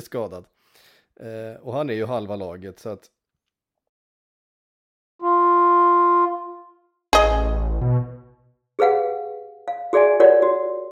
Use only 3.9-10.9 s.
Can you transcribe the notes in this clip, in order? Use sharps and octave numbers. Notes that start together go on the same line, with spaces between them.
F4
A1 G#4 D#5
B2
G4 G#4 B4 F5 F#5
F5
F#4 G#4 D5 E5 G#5
F4 G4 A#4 C#5 D5 F#5
F#4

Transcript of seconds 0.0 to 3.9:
skadad. Eh, och han är ju halva laget så att